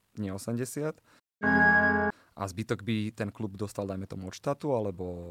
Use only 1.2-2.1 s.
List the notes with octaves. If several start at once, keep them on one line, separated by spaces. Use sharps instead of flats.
F1 G#3 G#6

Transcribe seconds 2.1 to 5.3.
a zbytok by ten klub dostal, dajme tomu, od štátu alebo